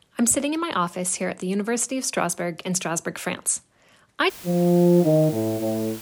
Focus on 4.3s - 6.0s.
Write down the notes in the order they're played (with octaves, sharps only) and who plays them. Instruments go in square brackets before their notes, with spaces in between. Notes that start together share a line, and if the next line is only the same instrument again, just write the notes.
[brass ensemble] F3
D#3
A2
A2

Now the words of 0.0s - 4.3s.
I'm sitting in my office here at the University of Strasbourg in Strasbourg, France. I